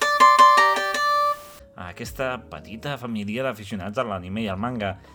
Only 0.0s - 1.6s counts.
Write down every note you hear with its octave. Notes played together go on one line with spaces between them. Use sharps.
D5 D6
D5 C6
D5 C6
G4 A#5
D5 G5
D5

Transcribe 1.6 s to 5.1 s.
a aquesta petita família d'aficionats a l'anime i al manga